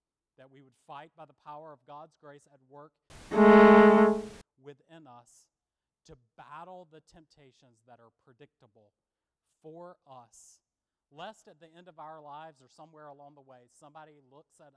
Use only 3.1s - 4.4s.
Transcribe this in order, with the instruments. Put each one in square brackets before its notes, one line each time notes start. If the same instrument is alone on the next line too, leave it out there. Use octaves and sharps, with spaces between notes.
[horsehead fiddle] G#3 A3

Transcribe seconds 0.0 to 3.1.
That we would fight by the power of God's grace at work